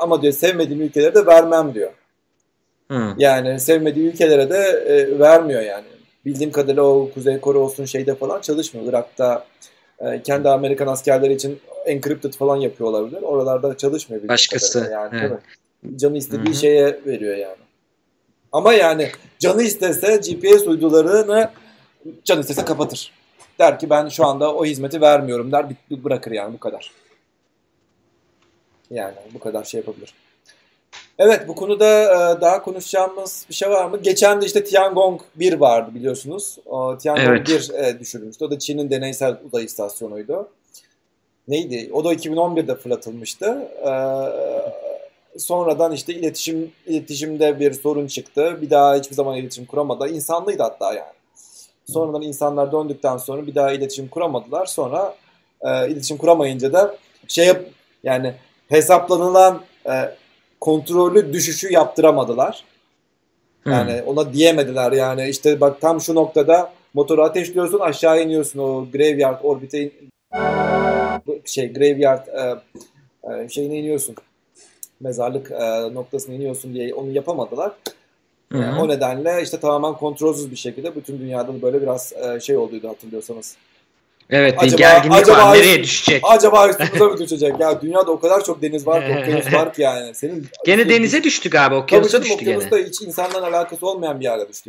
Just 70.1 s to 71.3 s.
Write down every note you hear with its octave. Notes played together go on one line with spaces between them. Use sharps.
D#2 G3 A3 F#5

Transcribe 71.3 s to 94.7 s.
şey graveyard e, e, şeyine iniyorsun mezarlık e, noktasına iniyorsun diye onu yapamadılar. Yani o nedenle işte tamamen kontrolsüz bir şekilde bütün dünyada böyle biraz e, şey olduydu hatırlıyorsanız. Evet acaba, gerginlik acaba var. Nereye düşecek? Acaba üstümüze mi düşecek? Ya dünyada o kadar çok deniz var ki, okyanus var ki yani. Senin gene denize düştü galiba. Okyanusa Tabii düştü okyanusta gene. hiç insanla alakası olmayan bir yere düştü.